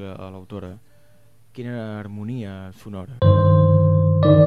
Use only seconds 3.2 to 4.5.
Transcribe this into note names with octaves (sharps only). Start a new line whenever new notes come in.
G2 D#3 C5
D#3 D5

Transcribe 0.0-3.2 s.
a la- a l'autora quina harmonia sonora